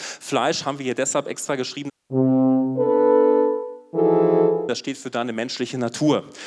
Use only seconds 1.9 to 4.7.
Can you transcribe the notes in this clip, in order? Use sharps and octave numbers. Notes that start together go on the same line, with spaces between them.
C3
B3 D4 A4 B4
E3 F3 D#4 F#4 G#4 A4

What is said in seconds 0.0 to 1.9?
Fleisch haben wir hier deshalb extra geschrieben.